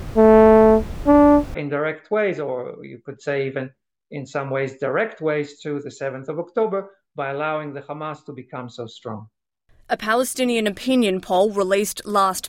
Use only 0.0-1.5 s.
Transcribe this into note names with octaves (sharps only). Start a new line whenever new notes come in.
A3
D4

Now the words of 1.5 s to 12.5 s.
indirect ways, or you could say even in some ways direct ways to the 7th of October by allowing the Hamas to become so strong. A Palestinian opinion poll released last